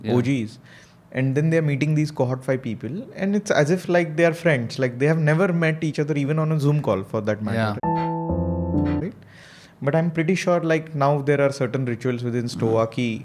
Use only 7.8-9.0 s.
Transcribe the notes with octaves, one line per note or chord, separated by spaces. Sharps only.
E3 A5
F2
D3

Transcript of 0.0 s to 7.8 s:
OGs and then they are meeting these cohort 5 people and it's as if like they are friends like they have never met each other even on a zoom call for that matter Yeah.